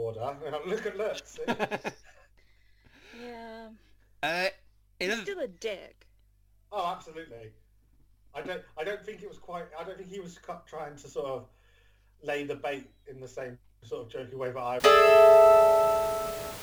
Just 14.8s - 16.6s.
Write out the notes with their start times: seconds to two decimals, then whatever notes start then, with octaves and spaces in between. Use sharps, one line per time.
14.84 G#4 A4 D5 E5